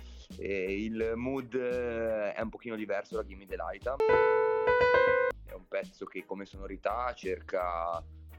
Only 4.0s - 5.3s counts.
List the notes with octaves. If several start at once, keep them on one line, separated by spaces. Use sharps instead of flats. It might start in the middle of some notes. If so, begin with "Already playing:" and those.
Already playing: A4
B4
A4
B4
B4
C5
B4